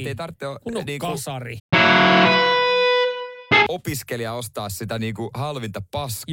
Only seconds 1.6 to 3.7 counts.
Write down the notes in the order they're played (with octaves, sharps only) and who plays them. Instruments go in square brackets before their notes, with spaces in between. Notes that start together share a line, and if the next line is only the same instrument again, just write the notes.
[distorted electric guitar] F#3 E4
B4
G#4 A4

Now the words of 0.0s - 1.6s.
Niin. Ei tarvitse Kun on niinku, kasari.